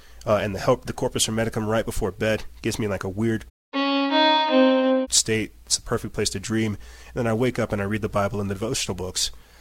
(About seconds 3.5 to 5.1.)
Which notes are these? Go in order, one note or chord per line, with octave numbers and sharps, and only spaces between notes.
C#4
D#4
C4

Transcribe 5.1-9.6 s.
state. It's a perfect place to dream. And then I wake up and I read the Bible and the devotional books.